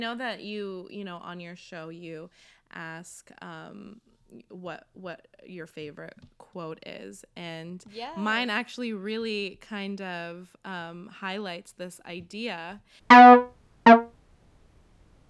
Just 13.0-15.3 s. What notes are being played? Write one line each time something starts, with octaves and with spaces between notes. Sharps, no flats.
B3
A#3